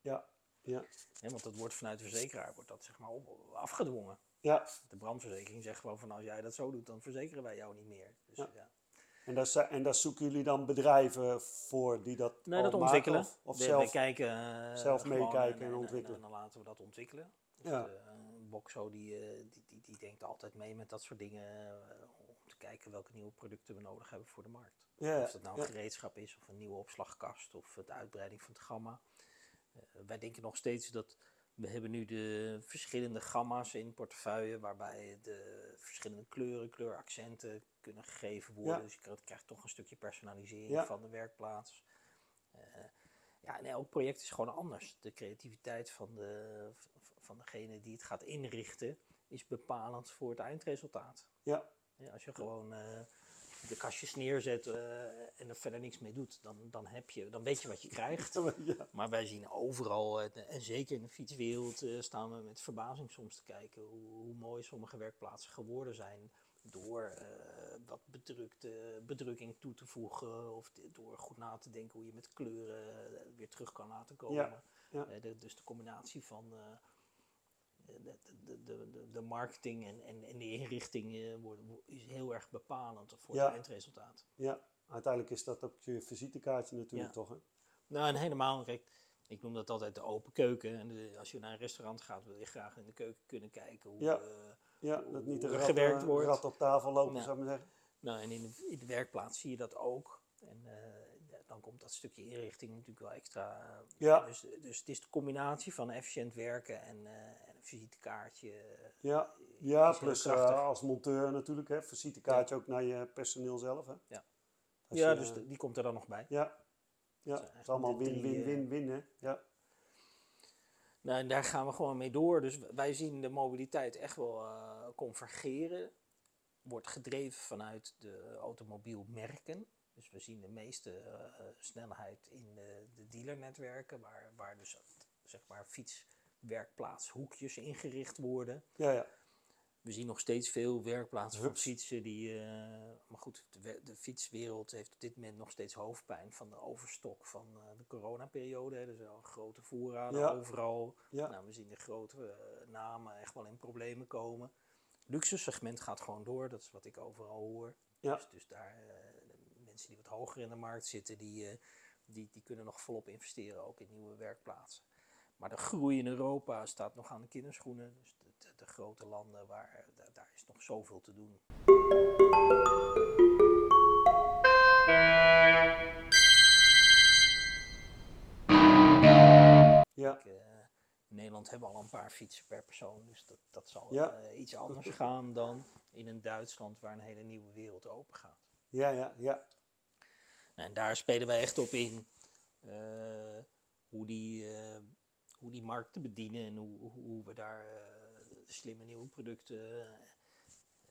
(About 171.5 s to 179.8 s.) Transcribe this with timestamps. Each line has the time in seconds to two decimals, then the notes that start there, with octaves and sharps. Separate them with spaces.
171.68 G4
171.91 D5
172.19 G4
172.33 A5
172.50 B4
172.66 D#6
172.96 A4
173.19 F4
173.40 G#4
173.71 C#6
174.06 F5
174.44 C5
174.88 E3
176.12 G6 B6 C7
178.49 C2 G2 D#4 B5
179.03 D2 D#5 F5